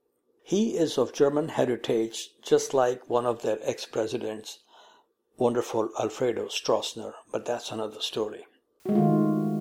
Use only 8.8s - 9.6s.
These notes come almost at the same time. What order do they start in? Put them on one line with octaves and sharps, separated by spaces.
F#4 G#3 A3 F4 D#3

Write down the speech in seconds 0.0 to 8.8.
He is of German heritage, just like one of their ex-presidents, wonderful Alfredo Stroessner, but that's another story.